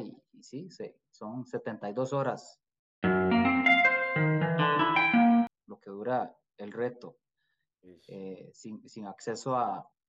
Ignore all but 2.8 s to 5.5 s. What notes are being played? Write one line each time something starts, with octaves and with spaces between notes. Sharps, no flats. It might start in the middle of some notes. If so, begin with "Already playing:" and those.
F#2
A#3
C4
F5
C5
D#3
E3
D3
E4
G5
A#3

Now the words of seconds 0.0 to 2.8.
Y, y sí, se, son 72 horas